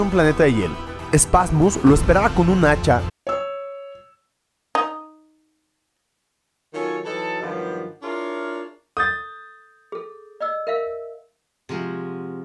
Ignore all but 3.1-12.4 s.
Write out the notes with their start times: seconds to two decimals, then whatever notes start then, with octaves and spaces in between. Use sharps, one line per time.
3.27 C#5 E6
4.75 D#4
6.74 D#3 F#3 C#4 F4 A4 C#5
7.05 E3 F#3 D#4 A4
7.41 G2 D#3 F3 F#3 B3 G4
8.03 D4 E4 F4 G#4 A#4 C#5
8.97 A4 D#6 G6 A6
9.92 G#4 A4
10.41 D5 D#5 E6
10.67 A#4 E5 F5
11.69 C3 F3 G#3 F#4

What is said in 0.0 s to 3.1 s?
un planeta de hielo. Spasmus lo esperaba con un hacha